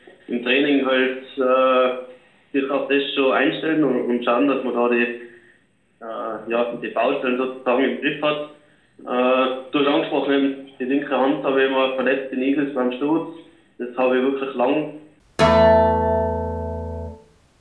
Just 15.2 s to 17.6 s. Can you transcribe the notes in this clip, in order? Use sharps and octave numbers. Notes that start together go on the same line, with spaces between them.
E2 A3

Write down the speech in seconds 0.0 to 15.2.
im Training halt äh, sich auf das schon einstellen und, und schauen, dass man da die, äh, ja, die Baustellen sozusagen im Griff hat. Äh, du hast angesprochen, die linke Hand habe ich immer verletzt in Igels beim Sturz. Das habe ich wirklich lang